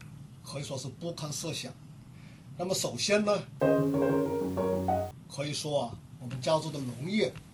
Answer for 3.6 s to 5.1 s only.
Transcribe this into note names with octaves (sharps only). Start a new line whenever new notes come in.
C#3 C5 D#5
C#3
C#3 A#4 C#5
C5
C#3 A#4 C#5
C#3 A#4
F#2
F#2 A#4 C#5
F#2
D#5 F#5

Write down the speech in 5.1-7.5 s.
可以说啊，我们加州的农业